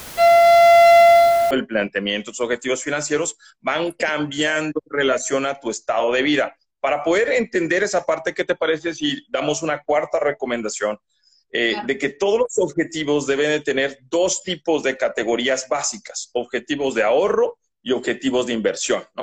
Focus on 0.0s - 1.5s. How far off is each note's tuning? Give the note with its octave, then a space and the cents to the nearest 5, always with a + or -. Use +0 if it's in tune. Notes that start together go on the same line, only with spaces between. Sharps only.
F5 -40